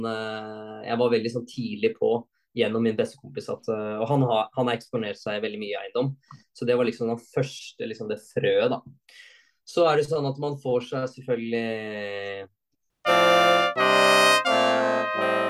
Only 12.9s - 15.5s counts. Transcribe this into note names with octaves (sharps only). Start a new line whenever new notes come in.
A2 F3 C4 D5 F5
C3 G3 D4 C5 D#5
A#2 A3 C4 D5 F5
C5 D#5
A2 G3 C4